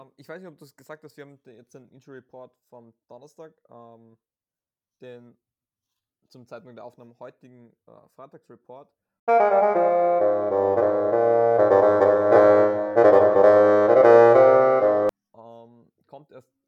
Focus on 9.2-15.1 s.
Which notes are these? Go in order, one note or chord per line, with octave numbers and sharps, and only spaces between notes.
A#3
G#3
G3
G#3
F3
G#2
G2
A#2
G#2
A#2
G#2
G2
G#2
G2
G#2
A#2
G#2
A#2
G#2
G2
G#2
G2
G#2
A#2
C3
A#2
C3
G#2